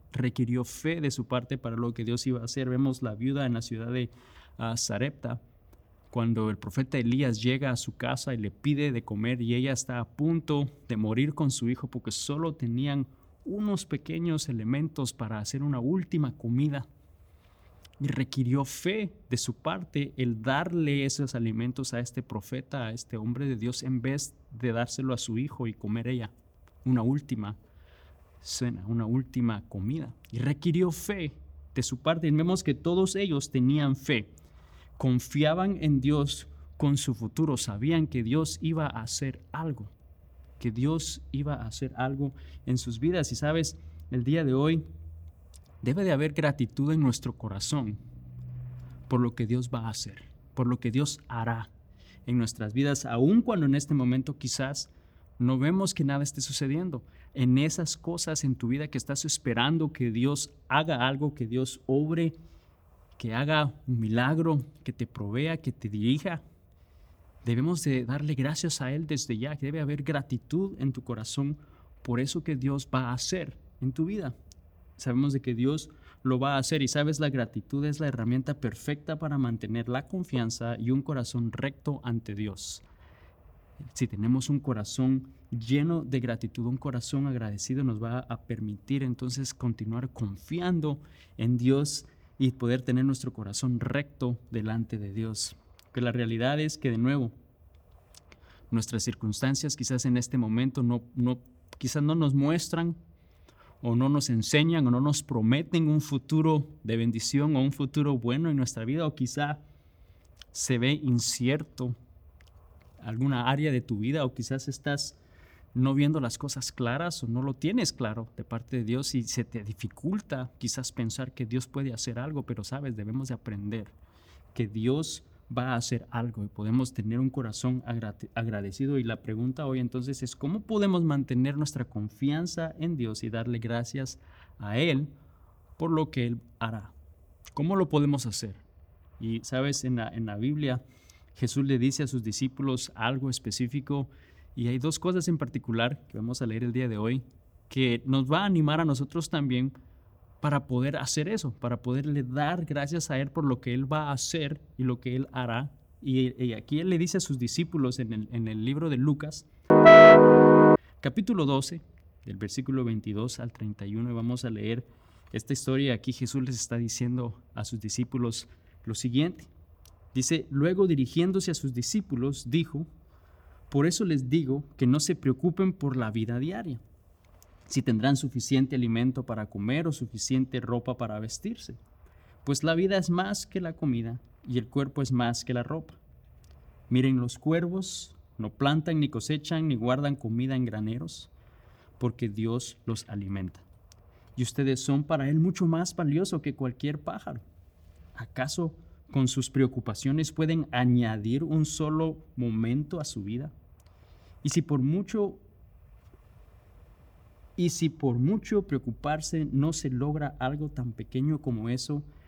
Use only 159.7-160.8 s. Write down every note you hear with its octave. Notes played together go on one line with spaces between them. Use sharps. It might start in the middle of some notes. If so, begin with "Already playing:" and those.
Already playing: D#3 G#3 B3 F#4 B4
E5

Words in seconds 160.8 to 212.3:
capítulo 12, del versículo 22 al 31, y vamos a leer esta historia. Aquí Jesús les está diciendo a sus discípulos lo siguiente. Dice, luego dirigiéndose a sus discípulos, dijo, por eso les digo que no se preocupen por la vida diaria si tendrán suficiente alimento para comer o suficiente ropa para vestirse. Pues la vida es más que la comida y el cuerpo es más que la ropa. Miren los cuervos, no plantan ni cosechan ni guardan comida en graneros, porque Dios los alimenta. Y ustedes son para Él mucho más valioso que cualquier pájaro. ¿Acaso con sus preocupaciones pueden añadir un solo momento a su vida? Y si por mucho y si por mucho preocuparse no se logra algo tan pequeño como eso,